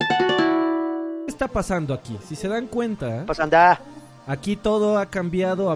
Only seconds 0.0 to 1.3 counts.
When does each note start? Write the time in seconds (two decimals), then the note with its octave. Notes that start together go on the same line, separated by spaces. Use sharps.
0.01 A5
0.10 F#5
0.20 F#4
0.29 D5
0.38 E4